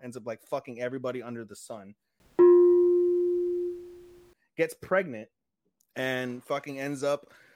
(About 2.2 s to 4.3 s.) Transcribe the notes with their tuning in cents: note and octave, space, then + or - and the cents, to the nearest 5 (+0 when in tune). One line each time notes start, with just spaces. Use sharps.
F4 +20